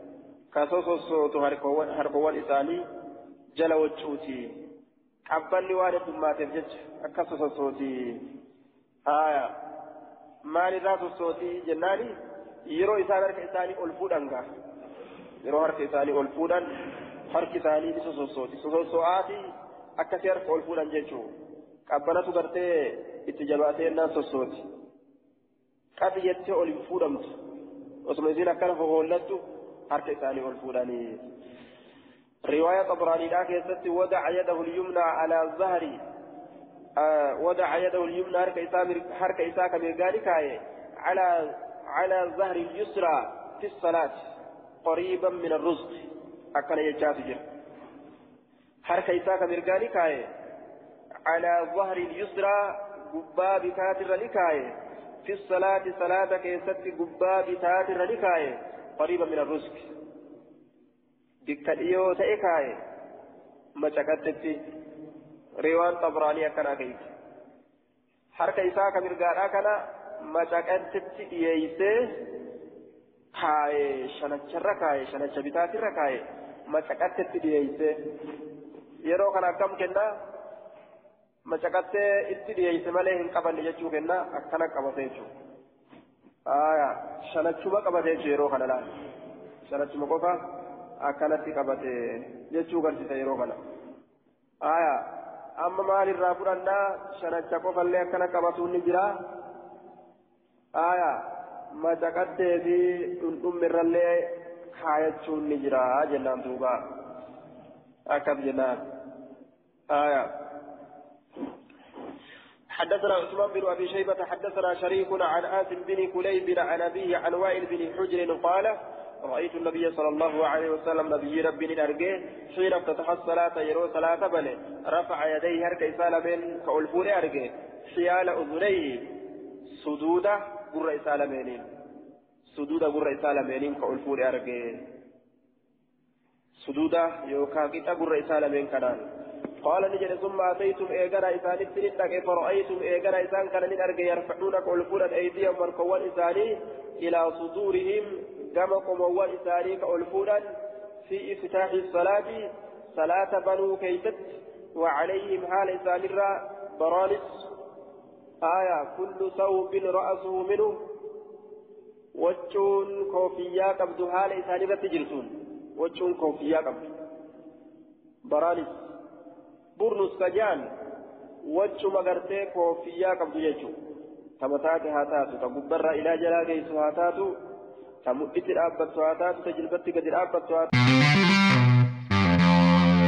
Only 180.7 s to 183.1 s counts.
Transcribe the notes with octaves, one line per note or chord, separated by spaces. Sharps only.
B2
C3
D3
G3
F3
G3
C3
B2
G2
F2
F2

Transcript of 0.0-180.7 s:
كاسوس الصوت هرقوان إساني جل وجوتي أبني وارد ما تفجج أكاسوس الصوت آية isaan harka isaanii ol fuudhan gaa yeroo harka isaanii ol fuudhan harki isaanii ni sosossooti sososso'aati akkasii harka ol fuudhan jechuu qabbanatu gartee itti jabaatee ennaan sossooti jettee ol hin fuudhamtu osuma isiin akkana hohollattu isaanii ol fuudhanii رواية طبراني لا كيست وضع يده اليمنى على الظهر آه وضع يده اليمنى حركة إساك ميغاني على على ظهر اليسرى في الصلاة قريبا من الرزق akkana jechaatu jira harka isaa ka mirgaa ni kaaye calaa zahri lyusraa gubbaa bitaatirra ni kaaye fi salaati qariiba min arruski dikka dhiyoo ta'e kaaye macaqattetti riwaan xabraanii akkana keeyse harka isaa ka mirgaadhaa kana macaqattetti dhiyeeysee kaaye shanacharra kaaye shanacha bitaatirra kaaye macaqattetti dhiyeeyse yeroo kana akkam kenna macaqattee itti dhiyeeyse malee hin qabanne jechuu kenna akkana qabate jechuudha aya shanachuma qabate jechuu yeroo kana laal shanachuma qofa akkanatti qabate jechuu garsiisa yeroo kana aya amma maalirraa fudhannaa shanacha qofallee akkana qabatuun ni jira aya macaqattee fi dhundhummirrallee kaayachuun ni jira jennaan duuba akkas jennaan aya حدثنا عثمان بن أبي شيبة حدثنا شريك عن آسم بن كليب عن أبيه عن وائل بن حجر قال رأيت النبي صلى الله عليه وسلم نبي ربي نرجع حين افتتح الصلاة يرو صلاة بل رفع يديه هرك إسالة من كألفور أرجع حيال أذنيه سدودة قر إسالة سدودة قر إسالة منين كألفور أرجع سدودة يوكا كتا قر إسالة من قال نجد ثم أتيتم إيغانا إسان التنتك فرأيتم إيغانا إسان كان نرجع يرفعون كألفور أيديهم والكوان إساني إلى صدورهم كما قموا إساني كألفونا في افتتاح الصلاة. صلاة بنو كيست وعليهم حال إسان برانس. آية كل ثوب رأسه منه. وجون كوفيا قبض حال إسان بتجرسون وجون كوفيا قبض. برانس. Burnus kajaan wachuma gartee koofiyyaa qabdu jechuudha tama taate haa taatu ta gubbarraa ilaa jalaa geessu haa taatu ta mudhitti dhaabbattu haa taatu ta jilbatti gadi dhaabbattu haa